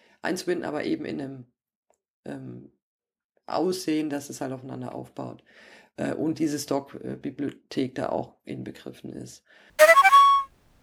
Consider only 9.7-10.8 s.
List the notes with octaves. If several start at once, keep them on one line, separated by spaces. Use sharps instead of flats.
D#5
E5
C#6
G5
C#6